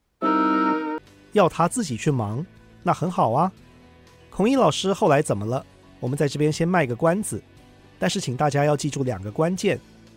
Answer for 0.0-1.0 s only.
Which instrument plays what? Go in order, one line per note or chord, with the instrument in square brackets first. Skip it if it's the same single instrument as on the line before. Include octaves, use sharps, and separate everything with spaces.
[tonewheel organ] G3 C4 E4 [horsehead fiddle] D#4 A#4 [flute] E6